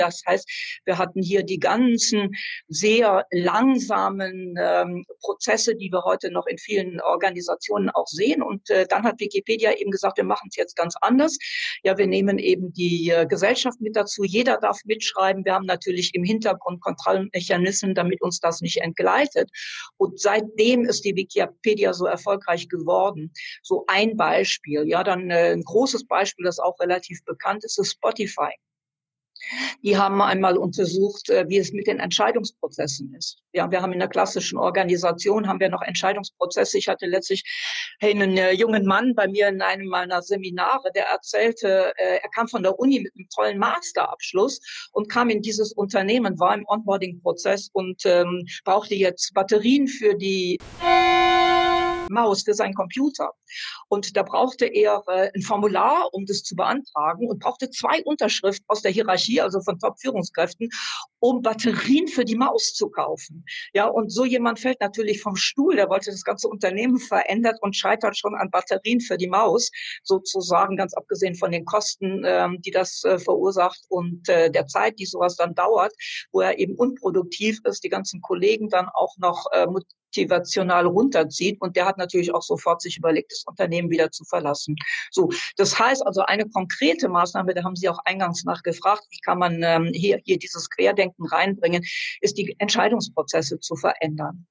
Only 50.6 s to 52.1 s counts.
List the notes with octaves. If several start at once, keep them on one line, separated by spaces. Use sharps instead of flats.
F4 F#5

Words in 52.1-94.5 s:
Maus, für seinen Computer. Und da brauchte er äh, ein Formular, um das zu beantragen und brauchte zwei Unterschriften aus der Hierarchie, also von Top-Führungskräften, um Batterien für die Maus zu kaufen. Ja, und so jemand fällt natürlich vom Stuhl, der wollte das ganze Unternehmen verändert und scheitert schon an Batterien für die Maus Haus sozusagen, ganz abgesehen von den Kosten, ähm, die das äh, verursacht und äh, der Zeit, die sowas dann dauert, wo er eben unproduktiv ist, die ganzen Kollegen dann auch noch äh, motivational runterzieht. Und der hat natürlich auch sofort sich überlegt, das Unternehmen wieder zu verlassen. So, das heißt also eine konkrete Maßnahme, da haben Sie auch eingangs nachgefragt, wie kann man ähm, hier, hier dieses Querdenken reinbringen, ist die Entscheidungsprozesse zu verändern.